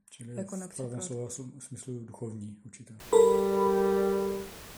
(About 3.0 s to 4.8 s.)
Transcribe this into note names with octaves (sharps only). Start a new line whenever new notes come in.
G3 A4 A#4 B5